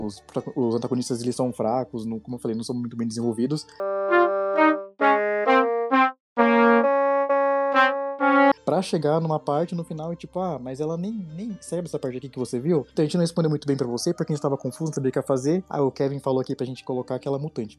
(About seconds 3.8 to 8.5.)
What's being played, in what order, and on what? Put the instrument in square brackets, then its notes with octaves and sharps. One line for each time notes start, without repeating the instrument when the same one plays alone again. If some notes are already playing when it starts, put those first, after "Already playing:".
Already playing: [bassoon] G3
[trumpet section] F4
D#4
[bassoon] G#3 [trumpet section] C#4
[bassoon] A#3 [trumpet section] C4
[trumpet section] C4
[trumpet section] A#3 [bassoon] C#4
[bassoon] C#4
C#4
[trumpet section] C4 [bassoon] C#4
[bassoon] C4 [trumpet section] C#4